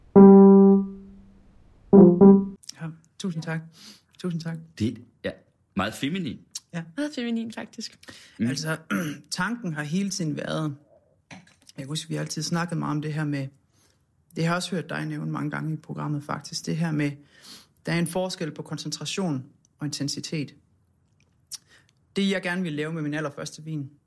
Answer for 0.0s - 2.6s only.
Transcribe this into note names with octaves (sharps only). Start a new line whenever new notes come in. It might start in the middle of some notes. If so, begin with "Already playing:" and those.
G3
G3
F3
G3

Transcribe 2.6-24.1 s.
ja. Tusind tak. Tusind tak. Det er ja, meget feminin. Meget feminin, faktisk. Mm. Altså, tanken har hele tiden været, jeg kan huske, vi har altid snakket meget om det her med, det har jeg også hørt dig nævne mange gange i programmet faktisk, det her med, der er en forskel på koncentration og intensitet. Det, jeg gerne ville lave med min allerførste vin,